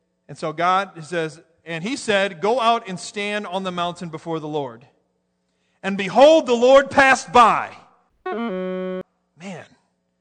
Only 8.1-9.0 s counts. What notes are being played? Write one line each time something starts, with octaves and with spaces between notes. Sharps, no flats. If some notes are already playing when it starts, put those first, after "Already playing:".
F#4
G#3
A#3
F#3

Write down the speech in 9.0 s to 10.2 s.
Man,